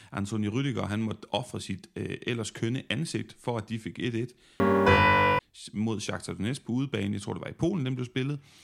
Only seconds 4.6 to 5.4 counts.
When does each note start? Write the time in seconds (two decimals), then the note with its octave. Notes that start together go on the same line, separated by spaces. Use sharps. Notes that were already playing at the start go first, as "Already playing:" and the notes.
Already playing: G2 G3 A#3 C#4
4.86 G1 B4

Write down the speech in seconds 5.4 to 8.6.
mod Shakhtar Donetsk på udebane. Jeg tror, det var i Polen, dem blev spillet.